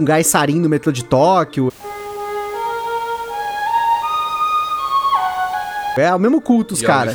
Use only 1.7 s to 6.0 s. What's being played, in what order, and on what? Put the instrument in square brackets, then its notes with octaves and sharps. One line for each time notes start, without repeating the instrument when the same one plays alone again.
[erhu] G#4
G#4
A#4
G#5
A#5
D#6
C#6
F#5
G#5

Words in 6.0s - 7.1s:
É o mesmo culto, os cara.